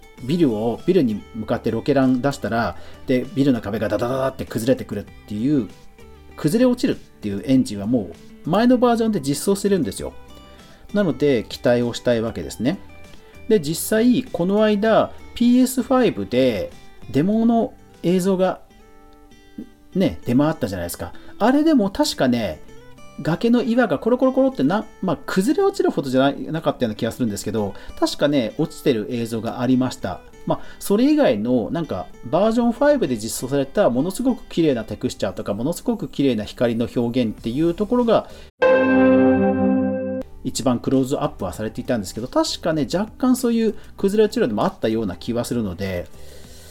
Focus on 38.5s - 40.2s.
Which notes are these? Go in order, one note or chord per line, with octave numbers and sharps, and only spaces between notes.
G2 G3 C4 C5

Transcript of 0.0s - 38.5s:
ビルを、ビルに向かってロケラン出したら、で、ビルの壁がダダダダって崩れてくるっていう、崩れ落ちるっていうエンジンはもう前のバージョンで実装してるんですよ。なので、期待をしたいわけですね。で、実際、この間、PS5 で デモの映像がね、出回ったじゃないですか。あれでも確かね、崖の岩がコロコロコロってな、まあ、崩れ落ちるほどじゃなかったような気がするんですけど、確かね、落ちてる映像がありました。まあ、それ以外の、なんか、バージョン5で実装されたものすごく綺麗なテクスチャーとか、ものすごく綺麗な光の表現っていうところが、